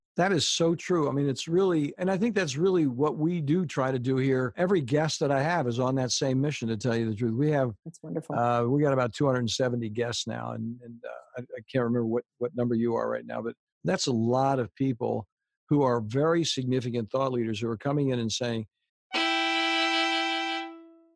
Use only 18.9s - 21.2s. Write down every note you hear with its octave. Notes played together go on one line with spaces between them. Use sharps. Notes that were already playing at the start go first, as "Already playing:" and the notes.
E4 G5